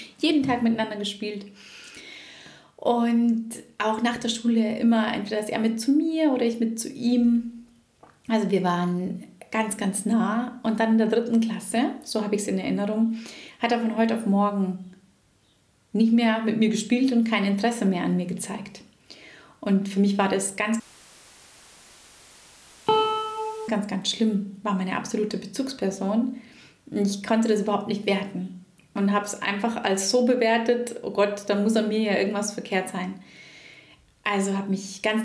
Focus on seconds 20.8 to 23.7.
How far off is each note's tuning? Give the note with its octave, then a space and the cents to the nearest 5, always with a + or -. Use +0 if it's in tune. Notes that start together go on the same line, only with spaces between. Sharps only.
A4 -15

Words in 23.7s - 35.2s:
ganz, ganz schlimm, war meine absolute Bezugsperson. Ich konnte das überhaupt nicht werten und habe es einfach als so bewertet, oh Gott, da muss an mir ja irgendwas verkehrt sein. Also habe mich ganz